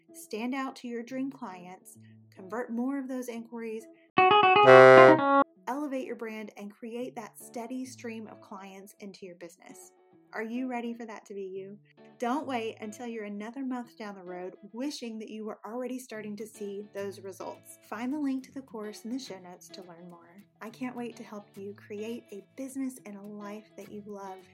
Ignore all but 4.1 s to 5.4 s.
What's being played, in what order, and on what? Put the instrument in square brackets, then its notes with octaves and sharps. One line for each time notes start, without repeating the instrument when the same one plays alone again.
[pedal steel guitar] F#4
G#4
F#4
G#4
[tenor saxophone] C3 [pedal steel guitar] F#4
[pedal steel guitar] F4
D#4
C#4